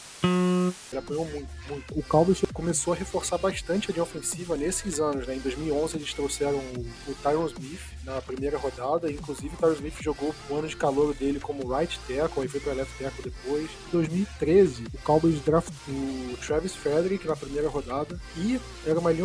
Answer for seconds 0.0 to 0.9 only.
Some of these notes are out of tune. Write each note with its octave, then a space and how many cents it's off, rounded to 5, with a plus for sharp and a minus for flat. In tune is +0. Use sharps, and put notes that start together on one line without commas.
F#3 -40